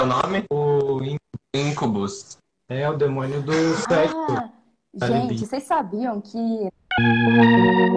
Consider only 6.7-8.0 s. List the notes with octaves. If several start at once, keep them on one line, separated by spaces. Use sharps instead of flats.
F#5
A#2 G#5
A#3
A#5
F#3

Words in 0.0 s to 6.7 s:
é o nome? o in- Incubus. é o demônio do sexo. Ah, Da gente, vocês sabiam que